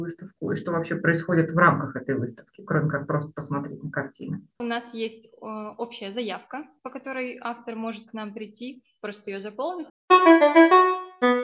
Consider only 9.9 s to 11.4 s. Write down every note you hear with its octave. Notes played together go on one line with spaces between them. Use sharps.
F#4
E4
D4
E4
F#4
B3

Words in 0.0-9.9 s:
выставку? И что вообще происходит в рамках этой выставки, кроме как просто посмотреть на картины? У нас есть общая заявка, по которой автор может к нам прийти, просто ее заполнив,